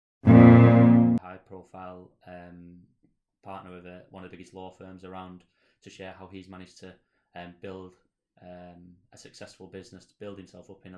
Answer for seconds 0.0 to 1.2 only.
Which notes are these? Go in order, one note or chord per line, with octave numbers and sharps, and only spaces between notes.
F2 A#2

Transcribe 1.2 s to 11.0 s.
high profile um, partner with a, one of the biggest law firms around to share how he's managed to um, build um, a successful business, to build himself up in a